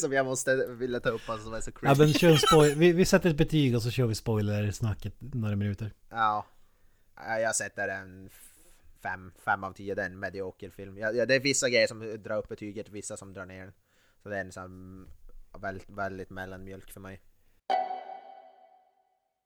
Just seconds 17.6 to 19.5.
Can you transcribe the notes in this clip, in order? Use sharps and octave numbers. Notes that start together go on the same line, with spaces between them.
E5 F#5 G5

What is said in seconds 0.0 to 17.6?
som jag måste vilja ta upp alltså, som är så Ja cringe. men kör en spoil- vi, vi sätter ett betyg och så kör vi spoiler-snacket några minuter. Ja. Ja, Jag sätter en fem, fem av tio, det är en medioker film. Ja, ja, det är vissa grejer som drar upp betyget, vissa som drar ner den. Så det är en sån väldigt, väldigt mellanmjölk för mig.